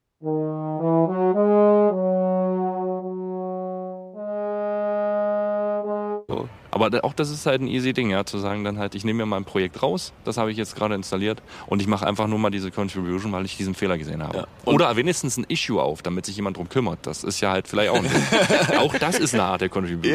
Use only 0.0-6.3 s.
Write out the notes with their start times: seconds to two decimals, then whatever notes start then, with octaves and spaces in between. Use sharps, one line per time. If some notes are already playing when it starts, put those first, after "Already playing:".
0.23 D#3
0.79 E3
1.07 F#3
1.34 G#3
1.90 F#3
3.02 F#3
4.14 G#3
5.83 G#3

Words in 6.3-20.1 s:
so. Aber auch das ist halt ein easy Ding, ja, zu sagen dann halt, ich nehme mir mal ein Projekt raus, das habe ich jetzt gerade installiert und ich mache einfach nur mal diese Contribution, weil ich diesen Fehler gesehen habe. Ja. Oder wenigstens ein Issue auf, damit sich jemand drum kümmert. Das ist ja halt vielleicht auch ein, Auch das ist eine Art der Contribution.